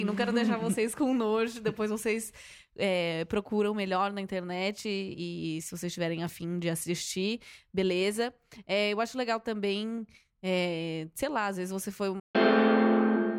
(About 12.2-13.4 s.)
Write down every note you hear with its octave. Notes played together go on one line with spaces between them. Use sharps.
G#3 A3 C4 F4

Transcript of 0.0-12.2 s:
não quero deixar vocês com nojo, depois vocês é, procuram melhor na internet e, se vocês tiverem afim de assistir, beleza. É, eu acho legal também é, sei lá, às vezes você foi,